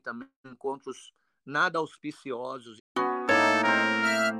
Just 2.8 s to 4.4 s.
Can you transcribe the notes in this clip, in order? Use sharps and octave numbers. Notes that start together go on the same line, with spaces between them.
B3 C#4 F#4
A2 A#3 D#4 A4 C#5 D6
C4 A#4 C5
E5 F6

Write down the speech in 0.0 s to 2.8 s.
também encontros nada auspiciosos,